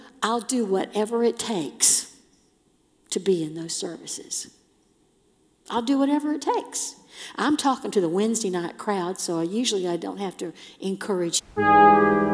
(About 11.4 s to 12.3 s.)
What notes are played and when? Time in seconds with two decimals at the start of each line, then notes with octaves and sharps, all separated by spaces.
11.58 G#2 E3 G3 G#4
11.92 G4